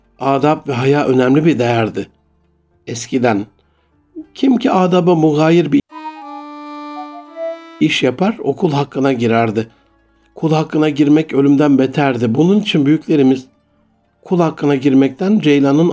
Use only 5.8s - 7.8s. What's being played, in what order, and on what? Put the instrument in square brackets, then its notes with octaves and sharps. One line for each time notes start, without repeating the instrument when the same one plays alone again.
[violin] D#4 [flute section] B5
[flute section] A#5
G#5
[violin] D4
[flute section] F#5
F5
[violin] E4 [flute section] E5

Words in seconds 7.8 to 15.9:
iş yapar okul hakkına girerdi. Kul hakkına girmek ölümden beterdi. Bunun için büyüklerimiz kul hakkına girmekten Ceylan'ın